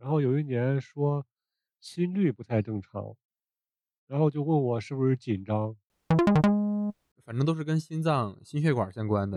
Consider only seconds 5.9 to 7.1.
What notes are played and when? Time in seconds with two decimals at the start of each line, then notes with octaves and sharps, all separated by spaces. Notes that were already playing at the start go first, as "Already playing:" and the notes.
6.10 E3
6.19 F4
6.27 G#3
6.35 D#3
6.44 G#3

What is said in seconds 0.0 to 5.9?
然后有一年说心率不太正常，然后就问我是不是紧张。